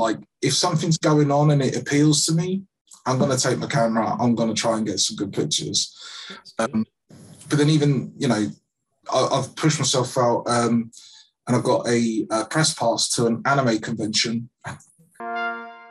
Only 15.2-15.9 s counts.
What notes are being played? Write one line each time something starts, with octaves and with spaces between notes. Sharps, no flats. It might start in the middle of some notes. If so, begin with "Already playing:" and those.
Already playing: A#3 F4
F5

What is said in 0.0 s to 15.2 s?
Like if something's going on and it appeals to me, I'm going to take my camera. I'm going to try and get some good pictures. Um, but then even you know, I, have pushed myself out, um, and I've got a, a, press pass to an anime convention.